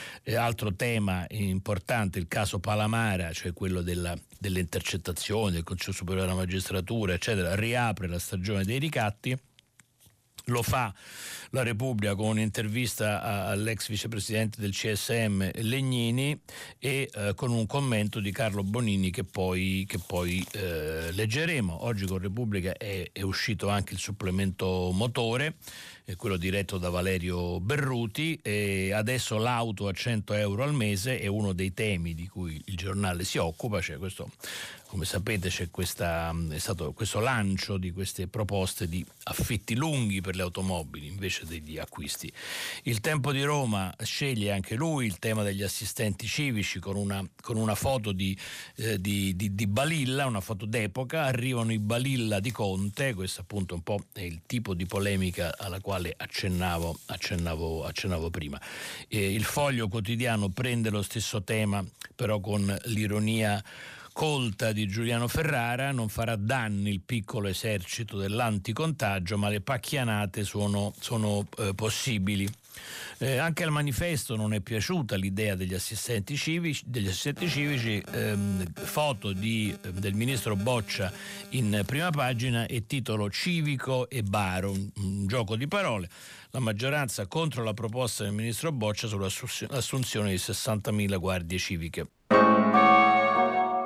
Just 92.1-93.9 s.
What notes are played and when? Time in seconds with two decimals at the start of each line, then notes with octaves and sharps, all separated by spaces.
92.31 A2 G#3 C#4 E4 C5 C#6
92.74 C#5 F#5 D6
93.35 A#3 F#4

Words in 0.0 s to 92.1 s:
Eh, altro tema importante, il caso Palamara, cioè quello della, delle intercettazioni, del Consiglio Superiore della Magistratura, eccetera, riapre la stagione dei ricatti lo fa la Repubblica con un'intervista all'ex vicepresidente del CSM Legnini e eh, con un commento di Carlo Bonini che poi, che poi eh, leggeremo. Oggi con Repubblica è, è, uscito anche il supplemento motore, quello diretto da Valerio Berruti e adesso l'auto a 100 euro al mese è uno dei temi di cui il giornale si occupa, cioè questo come sapete c'è questa, è stato questo lancio di queste proposte di affitti lunghi per le automobili invece degli acquisti. Il Tempo di Roma sceglie anche lui il tema degli assistenti civici con una, con una foto di, eh, di, di, di, Balilla, una foto d'epoca, arrivano i Balilla di Conte, questo appunto un po' è il tipo di polemica alla quale accennavo, accennavo, accennavo prima. Eh, il foglio quotidiano prende lo stesso tema però con l'ironia colta di Giuliano Ferrara, non farà danni il piccolo esercito dell'anticontagio, ma le pacchianate sono, sono eh, possibili. Eh, anche al manifesto non è piaciuta l'idea degli assistenti civici, degli assistenti civici ehm, foto di, eh, del ministro Boccia in prima pagina e titolo Civico e Baro, un, un gioco di parole la maggioranza contro la proposta del ministro Boccia sull'assunzione di 60.000 guardie civiche.